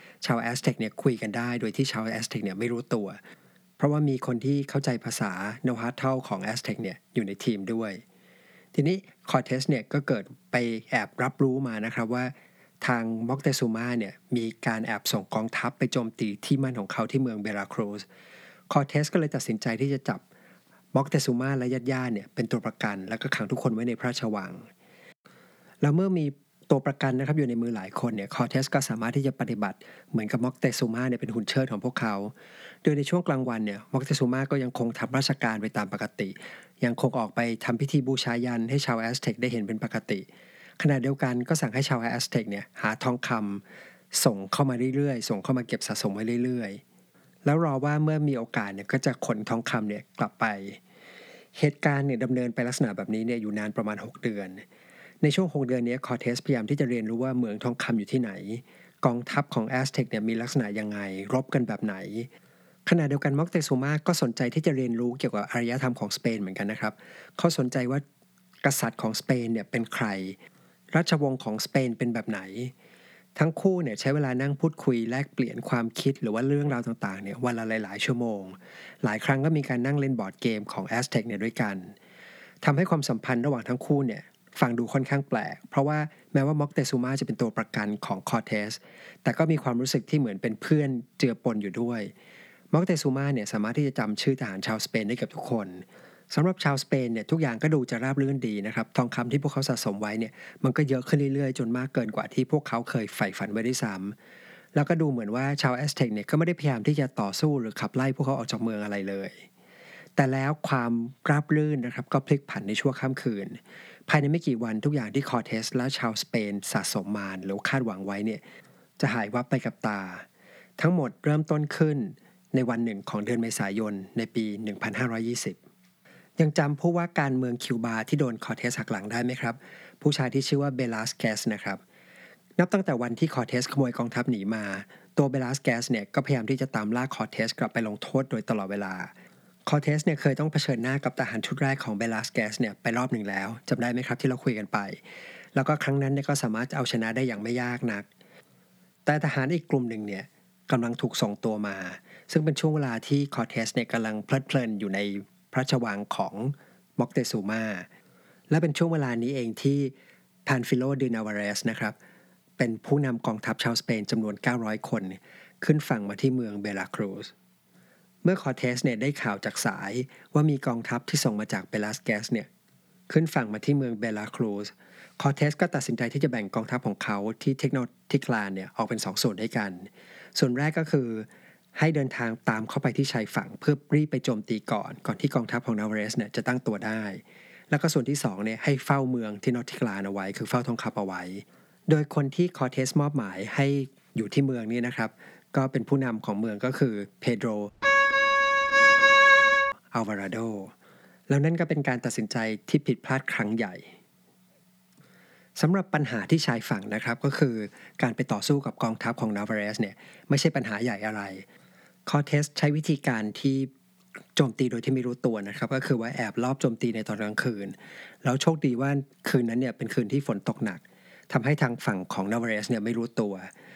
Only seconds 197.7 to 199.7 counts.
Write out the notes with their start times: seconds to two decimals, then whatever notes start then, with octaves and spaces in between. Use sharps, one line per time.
197.83 C#5
198.13 C#5
198.72 C#5
199.01 C#5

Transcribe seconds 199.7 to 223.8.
อัลวาราโดแล้วนั่นก็เป็นการตัดสินใจที่ผิดพลาดครั้งใหญ่สำหรับปัญหาที่ชายฝั่งนะครับก็คือการไปต่อสู้กับกองทัพของนาวาเรสเนี่ยไม่ใช่ปัญหาใหญ่อะไรคอเทสใช้วิธีการที่โจมตีโดยที่ไม่รู้ตัวนะครับ ก็คือว่าแอบลอบโจมตีในตอนกลางคืนแล้วโชคดีว่าคืนนั้นเนี่ยเป็นคืนที่ฝนตกหนักทำให้ทางฝั่งของนาวาเรสเนี่ยไม่รู้ตัว